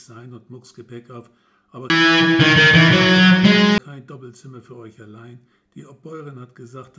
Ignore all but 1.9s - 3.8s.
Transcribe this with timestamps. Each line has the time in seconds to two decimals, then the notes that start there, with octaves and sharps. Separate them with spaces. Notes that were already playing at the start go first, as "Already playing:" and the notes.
Already playing: E3
2.40 D#3
2.57 D#3
2.75 E3
2.92 F#3
3.45 G#3